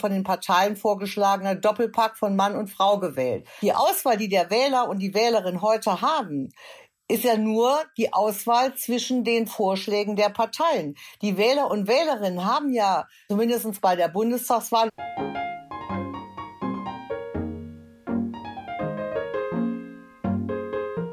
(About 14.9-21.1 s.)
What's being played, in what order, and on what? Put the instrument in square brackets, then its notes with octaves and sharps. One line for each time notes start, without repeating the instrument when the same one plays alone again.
[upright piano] F5 G#5
[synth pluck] D#3 G#3 C#4 F4 G#4 [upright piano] G5 A#5
[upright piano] F5 G#5
G#5 C6
A#5
[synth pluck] G2 G3 C#4 F4 C5 [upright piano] G#5 C6
[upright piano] A#5 C#6
A#5 C#6
[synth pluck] A#2 G3 C4 [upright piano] G#5 C6
[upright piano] C6
G5 A#5
A#4 C#5
[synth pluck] F2 D#3 A#3 D#4 G#4
G2 G3 A#3 C#4 F4
[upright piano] A#5
G#5
G5
F5
[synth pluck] D#3 G#3 D#4 [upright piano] C5 D#5
[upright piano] C5 D#5
D#5
A#4 C#5
G#4 C5
[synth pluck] F3 A#3 C#4
G2 G3 A#3 C#4 F4
[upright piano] G#4 C5
G#4 C5
[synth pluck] F3 [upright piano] A#4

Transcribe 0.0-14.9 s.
von den Parteien vorgeschlagener Doppelpack von Mann und Frau gewählt. Die Auswahl, die der Wähler und die Wählerin heute haben, ist ja nur die Auswahl zwischen den Vorschlägen der Parteien. Die Wähler und Wählerinnen haben ja zumindest bei der Bundestagswahl